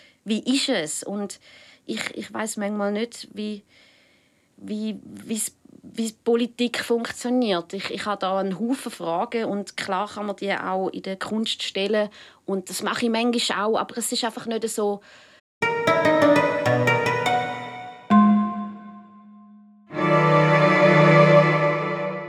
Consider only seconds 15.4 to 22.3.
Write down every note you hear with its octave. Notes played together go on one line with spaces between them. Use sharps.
A#4
E4
D#4
D4
B4
B2
A#4
B4
F#5
G#3 C6
D#3 F#3 F4 A4 B4 D5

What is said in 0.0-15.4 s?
wie ist es. Und ich, ich weiß manchmal nicht, wie, wie, wie Politik funktioniert. Ich, ich habe da einen Haufen Fragen und klar kann man die auch in der Kunst stellen und das mache ich manchmal auch, aber es ist einfach nicht so